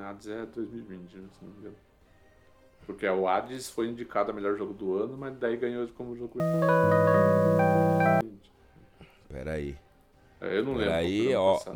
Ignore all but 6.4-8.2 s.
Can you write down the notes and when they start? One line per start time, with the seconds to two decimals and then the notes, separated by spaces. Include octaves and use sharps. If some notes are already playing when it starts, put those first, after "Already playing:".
Already playing: E3 D#5
6.54 E3
6.62 C#5
6.69 B4
6.83 G#2
6.91 D#5
7.07 C#5
7.14 G3 D#5
7.45 E3
7.59 G5
7.75 E3
8.00 G5
8.05 G3 E5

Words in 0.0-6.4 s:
Hades é 2020, né, se não me engano. Porque o Hades foi indicado a melhor jogo do ano, mas daí ganhou como jogo